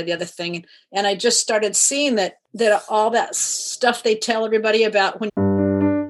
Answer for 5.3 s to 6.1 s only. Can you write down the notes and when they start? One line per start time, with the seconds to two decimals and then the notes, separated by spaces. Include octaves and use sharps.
5.37 G2
5.58 D4
5.81 D4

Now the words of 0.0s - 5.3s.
or the other thing. And i just started seeing that that all that stuff they tell everybody about when